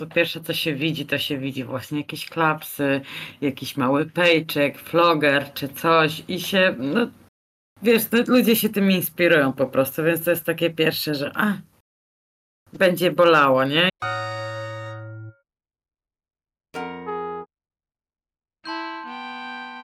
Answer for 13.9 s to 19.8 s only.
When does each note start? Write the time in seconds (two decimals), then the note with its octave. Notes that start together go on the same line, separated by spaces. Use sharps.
14.02 A2 C#5 F#5 A#5 D#6 F6
16.74 F2 A#4 F#5
17.07 G#4
18.65 E4 A5 C6 G6
19.06 B3 G5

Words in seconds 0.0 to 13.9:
to pierwsze co się widzi, to się widzi właśnie jakieś klapsy, jakiś mały pejczek, floger czy coś i się, no wiesz, no, ludzie się tym inspirują po prostu, więc to jest takie pierwsze, że a, będzie bolało, nie?